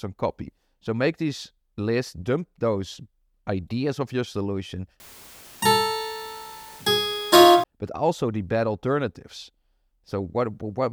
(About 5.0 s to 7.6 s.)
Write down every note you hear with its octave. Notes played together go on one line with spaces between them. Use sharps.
A4 A#5
G#4
D#4 F4 C#5 D#5 E5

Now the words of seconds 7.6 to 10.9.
but also the bad alternatives. So what what